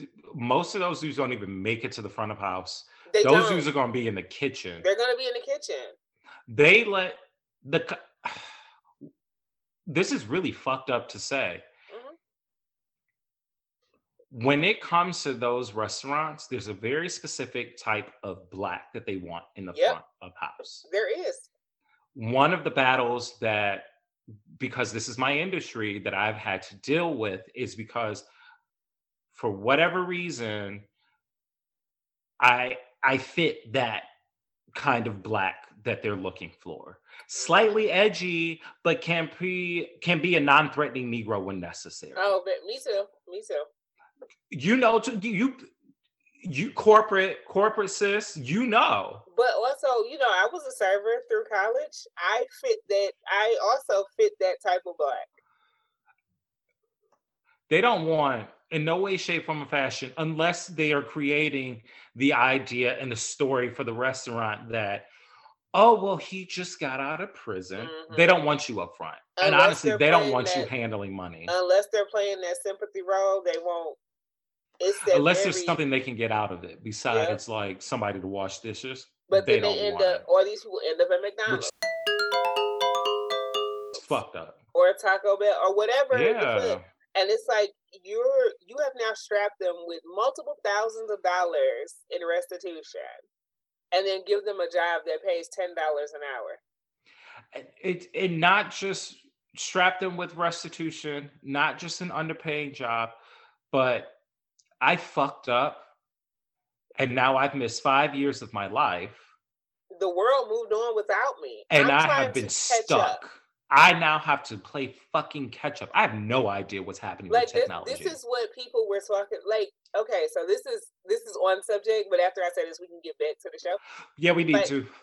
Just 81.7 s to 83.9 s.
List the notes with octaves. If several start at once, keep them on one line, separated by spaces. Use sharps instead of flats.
E5 B6
G#4 G#6
F6
C5 F5 B5
A5
G#4 A5
C5 F5 B5
D6
G#4 C6
C5 E5 D6
G#4 D6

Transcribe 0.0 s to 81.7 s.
most of those dudes don't even make it to the front of house. They those don't. dudes are going to be in the kitchen. They're going to be in the kitchen. They let the. This is really fucked up to say mm-hmm. when it comes to those restaurants, there's a very specific type of black that they want in the yep. front of house. There is. One of the battles that, because this is my industry, that I've had to deal with is because for whatever reason, I I fit that kind of black that they're looking for. Slightly edgy, but can be can be a non-threatening Negro when necessary. Oh, but me too. Me too you know you you corporate corporate sis you know but also you know i was a server through college i fit that i also fit that type of black they don't want in no way, shape, form, or fashion, unless they are creating the idea and the story for the restaurant that, oh, well, he just got out of prison. Mm-hmm. They don't want you up front. Unless and honestly, they don't want that, you handling money. Unless they're playing that sympathy role, they won't. Unless very, there's something they can get out of it besides yeah. like somebody to wash dishes. But they then they end up, it. or these people end up at McDonald's.